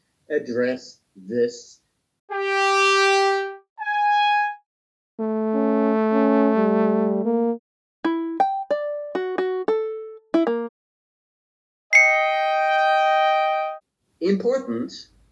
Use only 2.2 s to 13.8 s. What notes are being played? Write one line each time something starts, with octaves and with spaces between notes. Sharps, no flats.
G4
G#5
A3
C#4
C#4
G3
A#3
E4
G5
D5
F#4
F#4
A4
E4
A#3
D#5 G5 C7 C#7